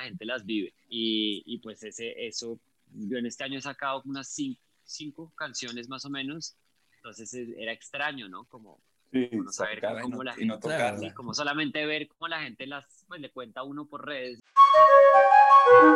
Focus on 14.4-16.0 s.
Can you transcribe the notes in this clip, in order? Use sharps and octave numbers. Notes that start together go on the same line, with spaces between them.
C#6
D#5
C#5
G5
G#5
C#6
B4
D#4